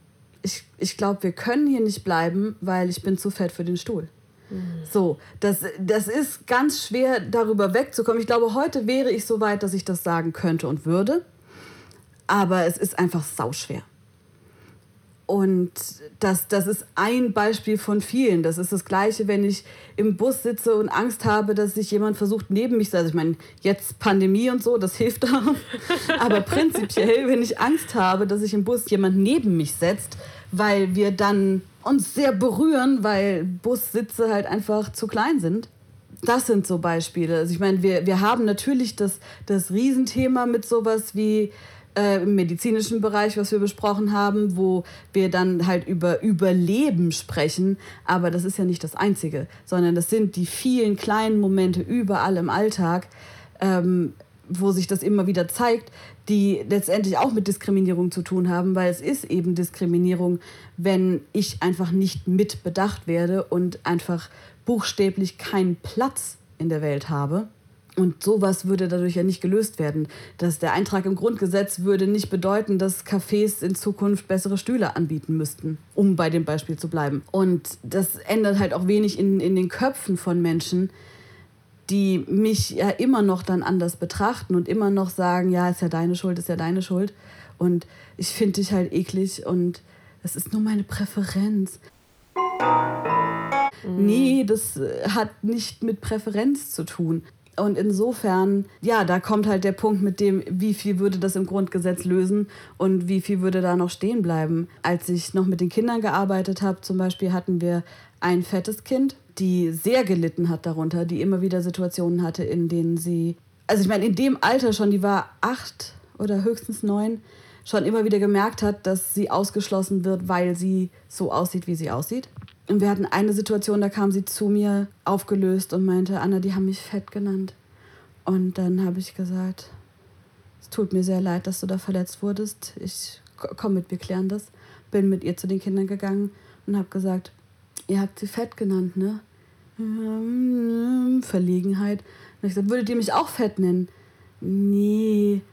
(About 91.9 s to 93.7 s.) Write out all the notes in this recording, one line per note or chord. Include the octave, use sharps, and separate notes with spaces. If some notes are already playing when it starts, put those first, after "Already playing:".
F#4 F#5 C6
B2 D#3 E3 C5 A#5 D#6
A1 A#4 B5
C#4 C#7